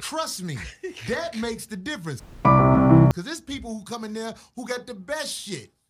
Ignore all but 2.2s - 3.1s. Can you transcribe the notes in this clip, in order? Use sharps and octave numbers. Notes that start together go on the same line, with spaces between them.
C2 B5 D6
C3
C2
E3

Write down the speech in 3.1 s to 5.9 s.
Because there's people who come in there who got the best shit.